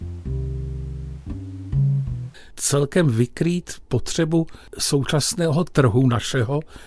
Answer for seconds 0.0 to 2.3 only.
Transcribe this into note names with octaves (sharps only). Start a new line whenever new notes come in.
F2
C2 D#3
G2 C#4
C#3 G3
B2 E3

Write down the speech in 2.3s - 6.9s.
celkem vykrýt potřebu současného trhu našeho